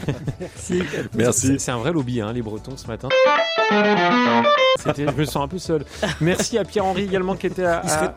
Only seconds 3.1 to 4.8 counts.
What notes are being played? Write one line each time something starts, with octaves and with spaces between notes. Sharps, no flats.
C5
D4
E5
A4
G#3
G#3
F3
B3
A#2
D5
C5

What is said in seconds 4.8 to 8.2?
C'était, je me sens un peu seul. Merci à Pierre-Henri également qui était à,